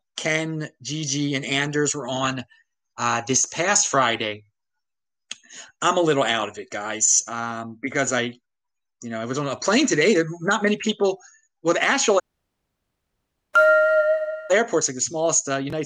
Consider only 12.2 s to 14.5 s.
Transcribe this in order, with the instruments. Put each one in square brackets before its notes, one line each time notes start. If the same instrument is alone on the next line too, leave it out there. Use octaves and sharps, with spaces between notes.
[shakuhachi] D#5 [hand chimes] F6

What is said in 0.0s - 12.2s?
Ken, Gigi, and Anders were on uh, this past Friday. I'm a little out of it, guys, um, because I, you know, I was on a plane today. There not many people. Well, the Asheville